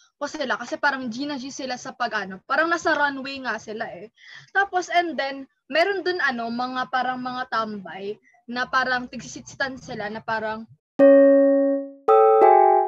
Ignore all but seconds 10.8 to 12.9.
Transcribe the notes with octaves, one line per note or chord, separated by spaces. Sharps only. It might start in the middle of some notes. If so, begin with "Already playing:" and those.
C#4 C#5 A#6
A4 C#5 G5 D#6 E6
F#4 G#4 E5 G5 G#5